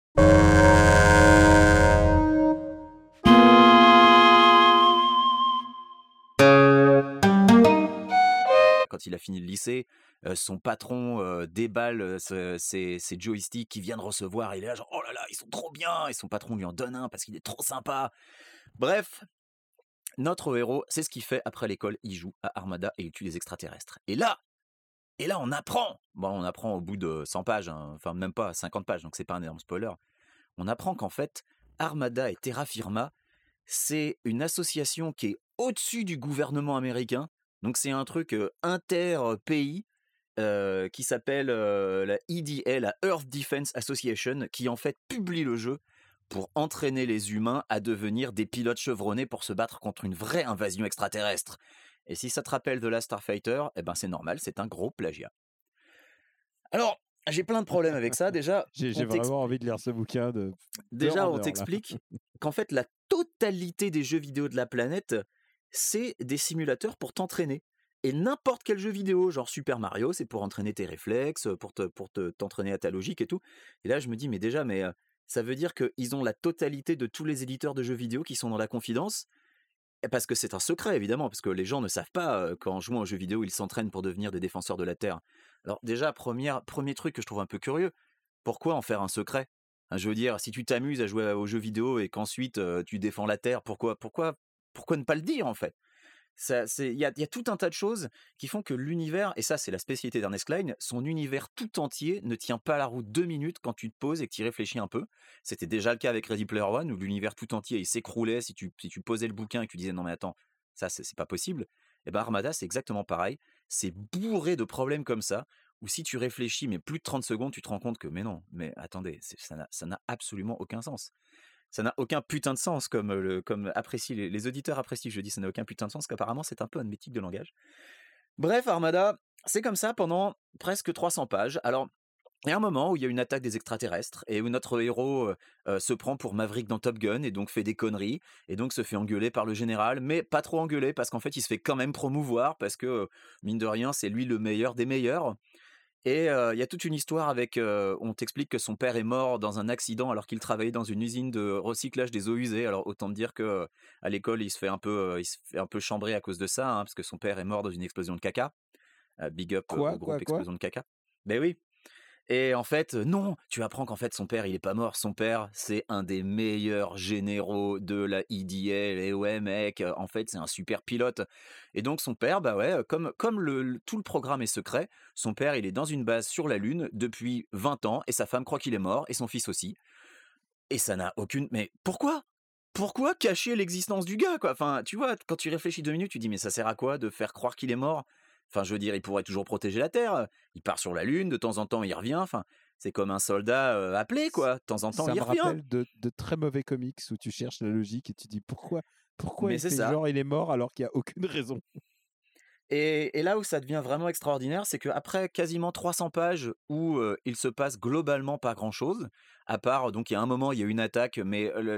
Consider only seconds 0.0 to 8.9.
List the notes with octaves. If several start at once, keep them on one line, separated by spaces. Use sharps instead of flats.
D#1 F2 G#2 D#3 D#4 C#5
A#3 B3 F4 G#4 C6
C#3
G3
A#3
D#4
F#5
C5 D#5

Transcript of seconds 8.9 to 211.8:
quand il a fini le lycée. Euh, son patron euh, déballe ses, joysticks qu'il vient de recevoir. Il est là genre oh là là ils sont trop bien et son patron lui en donne un parce qu'il est trop sympa. Bref, notre héros c'est ce qu'il fait après l'école. Il joue à Armada et il tue les extraterrestres. Et là et là on apprend. Bon on apprend au bout de 100 pages, hein, enfin même pas 50 pages donc c'est pas un énorme spoiler. On apprend qu'en fait Armada et Terra Firma c'est une association qui est au-dessus du gouvernement américain. Donc c'est un truc euh, inter-pays euh, qui s'appelle euh, la EDA, la Earth Defense Association, qui en fait publie le jeu pour entraîner les humains à devenir des pilotes chevronnés pour se battre contre une vraie invasion extraterrestre. Et si ça te rappelle de la Starfighter, eh ben c'est normal, c'est un gros plagiat. Alors, j'ai plein de problèmes avec ça. Déjà, j'ai vraiment envie de lire ce bouquin de Déjà, on t'explique qu'en fait, la totalité des jeux vidéo de la planète, c'est des simulateurs pour t'entraîner. Et n'importe quel jeu vidéo, genre Super Mario, c'est pour entraîner tes réflexes, pour te, t'entraîner à ta logique et tout. Et là, je me dis, mais déjà, mais euh, ça veut dire qu'ils ont la totalité de tous les éditeurs de jeux vidéo qui sont dans la confidence? Et Parce que c'est un secret, évidemment, parce que les gens ne savent pas euh, qu'en jouant aux jeux vidéo, ils s'entraînent pour devenir des défenseurs de la Terre. Alors déjà, premier truc que je trouve un peu curieux, pourquoi en faire un secret? Hein, Je veux dire, si tu t'amuses à jouer aux jeux vidéo et qu'ensuite euh, tu défends la Terre, pourquoi, pourquoi, pourquoi ne pas le dire en fait? Il y a, y a tout un tas de choses qui font que l'univers, et ça c'est la spécialité d'Ernest Klein, son univers tout entier ne tient pas la route deux minutes quand tu te poses et que tu réfléchis un peu. C'était déjà le cas avec Ready Player One où l'univers tout entier il s'écroulait si tu, si tu posais le bouquin et que tu disais non mais attends, ça c'est, pas possible. Et ben Armada c'est exactement pareil, c'est bourré de problèmes comme ça où si tu réfléchis, mais plus de 30 secondes, tu te rends compte que, mais non, mais attendez, ça n'a absolument aucun sens. Ça n'a aucun putain de sens, comme, le, comme apprécient les, auditeurs apprécient, je dis ça n'a aucun putain de sens, qu'apparemment c'est un peu un de langage. Bref, Armada, c'est comme ça pendant presque 300 pages. Alors, il y a un moment où il y a une attaque des extraterrestres et où notre héros euh, euh, se prend pour Maverick dans Top Gun et donc fait des conneries et donc se fait engueuler par le général, mais pas trop engueuler parce qu'en fait il se fait quand même promouvoir parce que euh, mine de rien c'est lui le meilleur des meilleurs. Et euh, il y a toute une histoire avec, euh, on t'explique que son père est mort dans un accident alors qu'il travaillait dans une usine de recyclage des eaux usées. Alors autant te dire que euh, à l'école il se fait un peu, euh, il se fait un peu chambrer à cause de ça, hein, parce que son père est mort dans une explosion de caca. Big up Quoi, au groupe quoi, quoi? Explosion de caca. Ben oui. Et en fait, non, tu apprends qu'en fait son père, il est pas mort. Son père, c'est un des meilleurs généraux de la IDL. Et ouais, mec, en fait, c'est un super pilote. Et donc son père, bah ouais, comme comme le, tout le programme est secret, son père, il est dans une base sur la Lune depuis 20 ans et sa femme croit qu'il est mort et son fils aussi. Et ça n'a aucune. Mais pourquoi? Pourquoi cacher l'existence du gars quoi? Enfin, tu vois, quand tu réfléchis deux minutes, tu dis mais ça sert à quoi de faire croire qu'il est mort? Enfin, je veux dire, il pourrait toujours protéger la Terre. Il part sur la Lune, de temps en temps, il revient. Enfin, c'est comme un soldat euh, appelé, quoi. De temps en temps, ça il me revient. rappelle de, de très mauvais comics où tu cherches la logique et tu dis pourquoi pourquoi Mais il fait ça. genre il est mort alors qu'il n'y a aucune raison? Et, et là où ça devient vraiment extraordinaire, c'est qu'après quasiment 300 pages où euh, il se passe globalement pas grand-chose, à part, donc il y a un moment, il y a une attaque, mais euh,